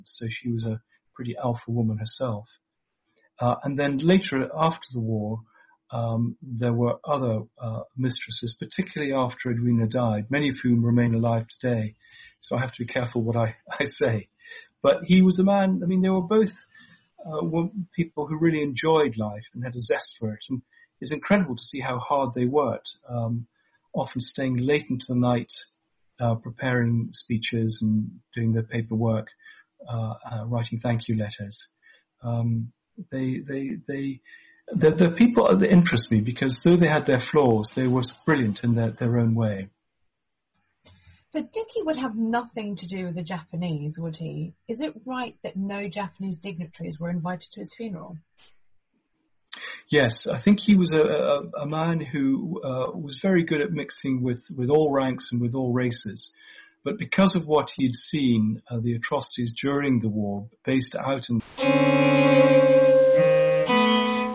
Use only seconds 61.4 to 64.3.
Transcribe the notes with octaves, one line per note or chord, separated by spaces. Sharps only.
D3 C4 C#4
C5
D#3
A3 B3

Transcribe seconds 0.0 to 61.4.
So she was a pretty alpha woman herself. Uh, and then later, after the war, um, there were other uh, mistresses, particularly after Edwina died, many of whom remain alive today. So I have to be careful what I, I say. But he was a man, I mean, they were both uh, people who really enjoyed life and had a zest for it. And it's incredible to see how hard they worked, um, often staying late into the night, uh, preparing speeches and doing their paperwork, uh, uh, writing thank you letters. Um, they, they, they, the, the people that interest me because though they had their flaws, they were brilliant in their, their own way. So Dickey would have nothing to do with the Japanese, would he? Is it right that no Japanese dignitaries were invited to his funeral? Yes, I think he was a, a, a man who uh, was very good at mixing with, with all ranks and with all races. But because of what he'd seen, uh, the atrocities during the war based out in